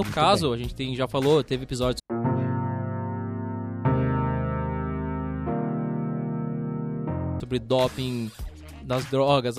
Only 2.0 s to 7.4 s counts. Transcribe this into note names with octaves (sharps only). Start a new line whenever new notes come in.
A#2
G#2 C3 F3 A#3 F4
D#2 C3 D#3 G#3
D#3 G3 A#3 F4
F2 C3 F3 C4 D#4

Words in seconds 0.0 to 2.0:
caso, a gente tem, já falou, teve episódio